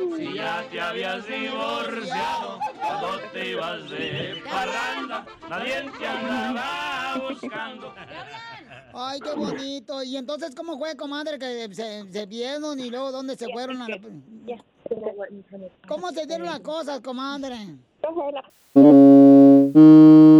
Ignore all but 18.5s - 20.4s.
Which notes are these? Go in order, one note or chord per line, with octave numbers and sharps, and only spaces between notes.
C#3
D3
C#3
D#3